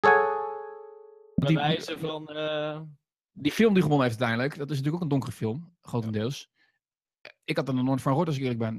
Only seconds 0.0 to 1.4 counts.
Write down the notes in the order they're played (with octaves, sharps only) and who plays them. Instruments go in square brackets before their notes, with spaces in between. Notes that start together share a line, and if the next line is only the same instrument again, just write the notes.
[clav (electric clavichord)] G#4 A4 C#5 F#5 G#5